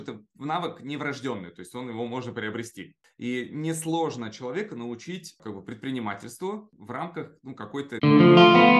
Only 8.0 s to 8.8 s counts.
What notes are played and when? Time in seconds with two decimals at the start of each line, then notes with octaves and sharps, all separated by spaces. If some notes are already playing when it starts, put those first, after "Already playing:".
8.02 D3 A3
8.20 F3
8.37 F4
8.55 B3